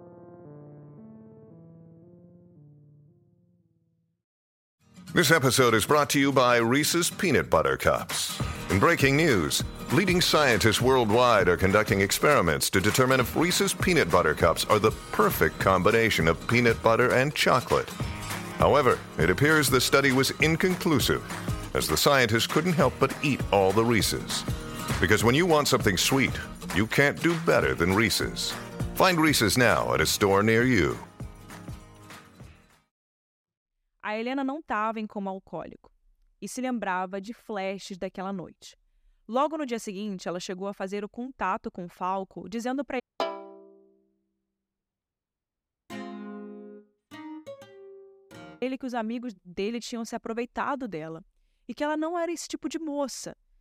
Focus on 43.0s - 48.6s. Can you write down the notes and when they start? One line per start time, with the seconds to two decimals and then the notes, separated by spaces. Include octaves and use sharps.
43.20 G3 E4
45.90 G#3 C4 F4
47.11 D4 D#4
47.47 C#5
47.62 G4
48.31 D#2 F3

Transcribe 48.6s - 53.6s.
ele que os amigos dele tinham se aproveitado dela e que ela não era esse tipo de moça